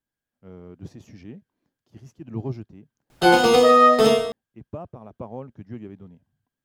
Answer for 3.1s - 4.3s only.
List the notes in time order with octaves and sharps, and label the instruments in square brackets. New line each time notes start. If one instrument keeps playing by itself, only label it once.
[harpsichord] F3 [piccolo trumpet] F#5
[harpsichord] B3
A#3
B3
[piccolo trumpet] D#5
[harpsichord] A3
A#3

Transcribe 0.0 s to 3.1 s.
de ses sujets qui risquaient de le rejeter